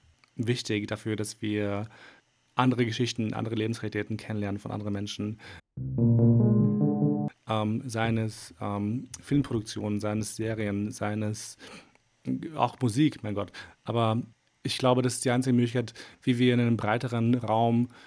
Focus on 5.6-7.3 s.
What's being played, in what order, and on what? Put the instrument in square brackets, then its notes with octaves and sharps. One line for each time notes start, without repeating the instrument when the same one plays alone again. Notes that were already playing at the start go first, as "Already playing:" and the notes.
[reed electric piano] C2
A#2
A#2
G#3
D3
D3
D3